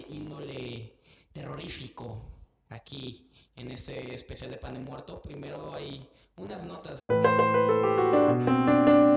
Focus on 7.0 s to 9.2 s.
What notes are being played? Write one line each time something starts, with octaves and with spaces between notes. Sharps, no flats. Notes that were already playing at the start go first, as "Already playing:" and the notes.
A2 E3 B4
C5
C5
B4
A4
G4
F#4
D4
B2
C4
D4
D4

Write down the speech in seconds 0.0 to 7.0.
índole terrorífico aquí en este especial de Pan de Muerto. Primero hay unas notas